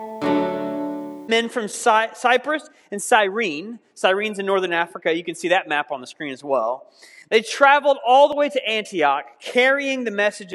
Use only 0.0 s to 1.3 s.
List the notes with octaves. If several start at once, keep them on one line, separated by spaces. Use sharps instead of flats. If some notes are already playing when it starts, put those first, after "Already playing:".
Already playing: A3
D3 F#3 A3